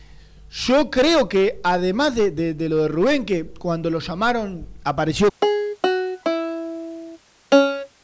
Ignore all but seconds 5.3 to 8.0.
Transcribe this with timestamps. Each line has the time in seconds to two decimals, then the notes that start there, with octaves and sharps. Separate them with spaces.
5.42 G#4
5.84 F#4
6.26 E4
7.52 C#4